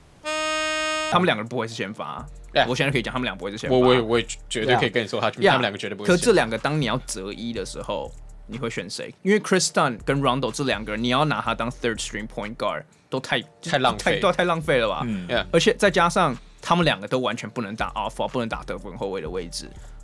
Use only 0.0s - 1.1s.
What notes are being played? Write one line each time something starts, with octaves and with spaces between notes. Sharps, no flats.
D#4